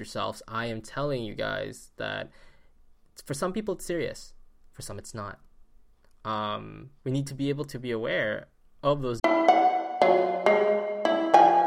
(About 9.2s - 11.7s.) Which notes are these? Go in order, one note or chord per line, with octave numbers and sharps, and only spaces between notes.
E4
F#5
F#3 F4
G#3
E4
F3 G#5